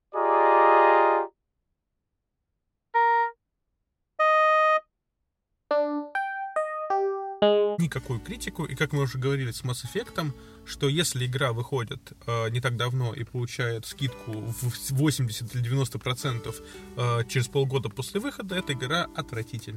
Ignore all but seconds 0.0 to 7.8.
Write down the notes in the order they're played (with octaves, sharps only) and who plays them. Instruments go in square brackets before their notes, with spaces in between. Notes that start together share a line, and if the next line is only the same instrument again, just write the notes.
[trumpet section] F4 G4 G#4 D5 D#5 A#5
[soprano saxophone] A#4
[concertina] D#5
[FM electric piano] D4
G5
D#5
G4
G#3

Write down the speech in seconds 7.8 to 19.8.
никакую критику, и как мы уже говорили с Mass Effect, что если игра выходит э, не так давно и получает скидку в 80 или 90 процентов э, через полгода после выхода, эта игра отвратительна.